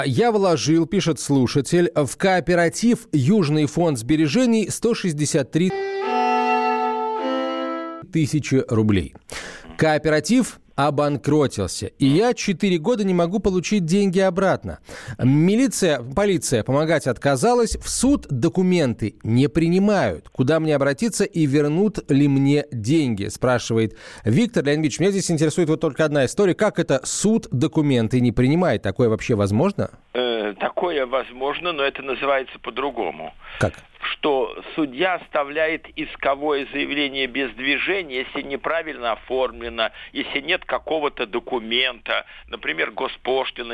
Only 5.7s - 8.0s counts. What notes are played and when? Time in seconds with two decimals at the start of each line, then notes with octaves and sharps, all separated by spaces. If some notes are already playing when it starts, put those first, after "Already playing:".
Already playing: G4
6.02 B3 A4
7.18 C4 E4